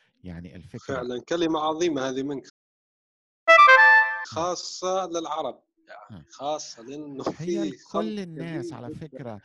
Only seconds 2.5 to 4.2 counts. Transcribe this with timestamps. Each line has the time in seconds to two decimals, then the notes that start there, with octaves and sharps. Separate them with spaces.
3.48 E5
3.58 D6
3.68 C5
3.78 A5